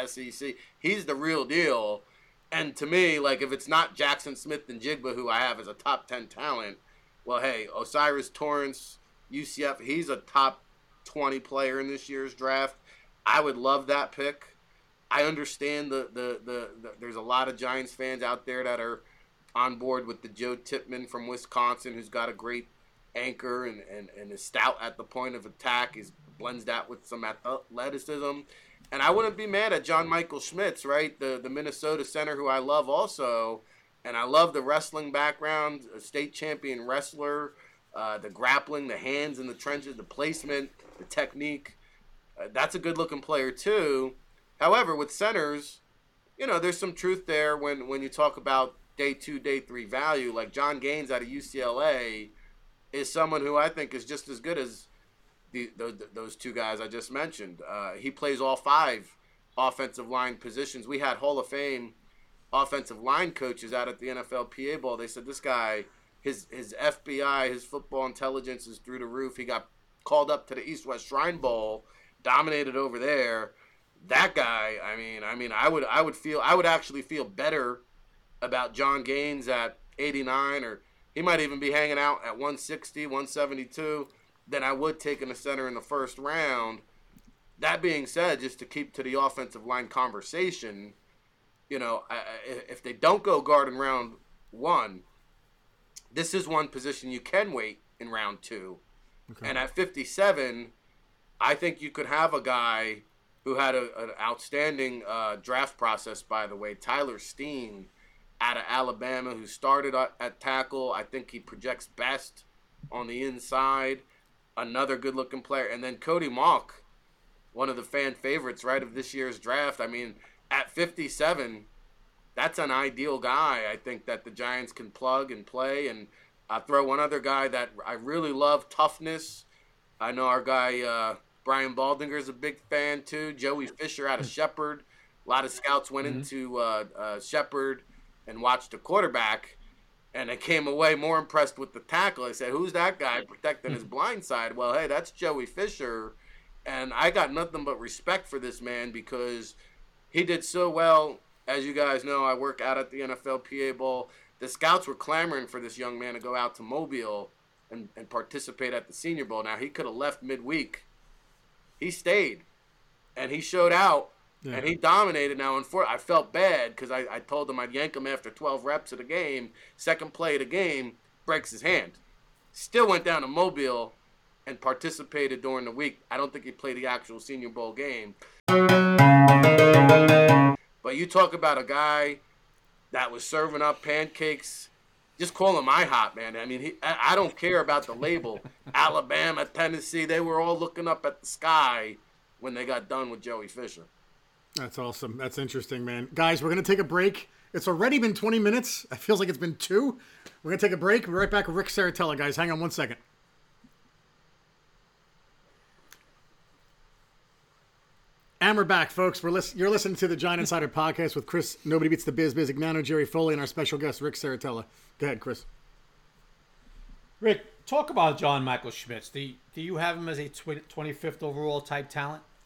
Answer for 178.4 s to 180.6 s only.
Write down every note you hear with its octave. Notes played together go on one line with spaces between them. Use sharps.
F#3
F#3
C#3
C#3
D#3
D#3
C#3
D#3
D#3
C#3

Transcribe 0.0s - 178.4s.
SEC. He's the real deal. And to me, like if it's not Jackson Smith-Njigba, who I have as a top ten talent, well, hey, O'Cyrus Torrence UCF. He's a top 20 player in this year's draft. I would love that pick. I understand the, the, the, the, there's a lot of Giants fans out there that are on board with the Joe Tippmann from Wisconsin, who's got a great anchor and, and, and is stout at the point of attack. He blends that with some athleticism. And I wouldn't be mad at John Michael Schmitz, right? The the Minnesota center who I love also. And I love the wrestling background, a state champion wrestler uh, the grappling, the hands in the trenches, the placement, the technique. Uh, that's a good looking player too. However, with centers, you know, there's some truth there when when you talk about day two, day three value. Like John Gaines out of UCLA is someone who I think is just as good as the, the those two guys I just mentioned. Uh, he plays all five offensive line positions. We had Hall of Fame offensive line coaches out at the NFLPA Bowl. They said this guy his his FBI, his football intelligence is through the roof. He got called up to the East West Shrine Bowl, dominated over there. That guy, I mean, I mean, I would I would feel I would actually feel better about John Gaines at 89 or he might even be hanging out at 160, 172 than I would taking a center in the first round. That being said, just to keep to the offensive line conversation, you know, if they don't go guard in round one, this is one position you can wait in round two. Okay. And at 57, I think you could have a guy who had a, an outstanding uh, draft process, by the way, Tyler Steen out of Alabama, who started at tackle. I think he projects best on the inside. Another good looking player. And then Cody Mauch, one of the fan favorites, right, of this year's draft. I mean, at 57, that's an ideal guy. I think that the Giants can plug and play. And I throw one other guy that I really love toughness. I know our guy uh, Brian Baldinger is a big fan too. Joey Fisher out of Shepherd. A lot of scouts went mm-hmm. into uh, uh, Shepherd and watched the quarterback, and they came away more impressed with the tackle. I said, "Who's that guy protecting his blind side?" Well, hey, that's Joey Fisher, and I got nothing but respect for this man because he did so well as you guys know, I work out at the NFLPA Bowl. The scouts were clamoring for this young man to go out to Mobile and, and participate at the Senior Bowl. Now, he could have left midweek. He stayed, and he showed out, yeah. and he dominated. Now, unfor- I felt bad because I, I told him I'd yank him after 12 reps of the game. Second play of the game, breaks his hand. Still went down to Mobile and participated during the week. I don't think he played the actual Senior Bowl game.